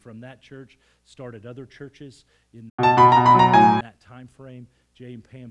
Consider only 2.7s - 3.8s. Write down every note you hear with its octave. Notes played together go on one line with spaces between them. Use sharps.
B2 A5
B2 B5
A#5
B2
B5
F#3 A#5
A2 G#5